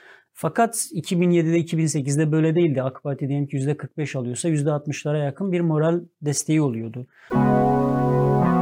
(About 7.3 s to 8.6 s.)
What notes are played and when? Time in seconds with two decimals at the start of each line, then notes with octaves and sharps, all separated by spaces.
7.31 C#3 G#3 B3 F#4 B4
8.41 F3 B3 F#4